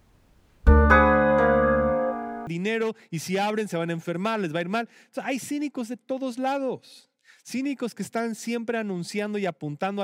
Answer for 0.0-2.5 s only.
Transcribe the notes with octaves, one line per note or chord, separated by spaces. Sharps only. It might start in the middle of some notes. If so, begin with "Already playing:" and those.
D2 D4 A#4
G#4 B4 C5 F#5
A#3